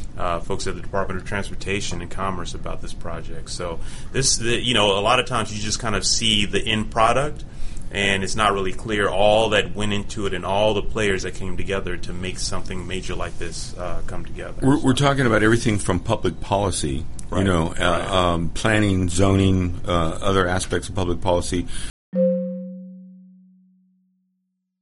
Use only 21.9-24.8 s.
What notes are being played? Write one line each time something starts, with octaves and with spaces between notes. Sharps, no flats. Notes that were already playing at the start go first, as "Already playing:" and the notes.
F#3 C5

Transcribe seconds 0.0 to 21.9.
Uh, folks at the Department of Transportation and Commerce about this project. So this, the, you know, a lot of times you just kind of see the end product, and it's not really clear all that went into it and all the players that came together to make something major like this uh, come together. We're, we're, talking about everything from public policy Right. You know, uh, um, planning, zoning, uh, other aspects of public policy,